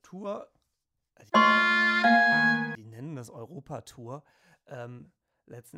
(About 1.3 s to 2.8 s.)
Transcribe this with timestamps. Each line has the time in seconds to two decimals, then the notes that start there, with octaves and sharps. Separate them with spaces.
1.34 A3 F4 D#5 C6 C#6
2.04 A#3 F5 G#5
2.31 D#3 B4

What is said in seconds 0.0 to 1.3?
Tour, also